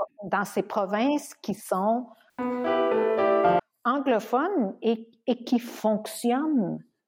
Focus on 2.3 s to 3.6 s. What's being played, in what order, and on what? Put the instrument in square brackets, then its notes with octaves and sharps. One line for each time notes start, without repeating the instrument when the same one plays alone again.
[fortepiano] B3
E4 G4 B4
A3
E4 G4 D5
[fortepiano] F3 [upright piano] F5